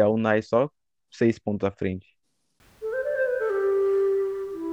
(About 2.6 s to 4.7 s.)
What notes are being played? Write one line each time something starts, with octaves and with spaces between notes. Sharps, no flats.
A4
C5
D5
C5
B4
A4
G4
E4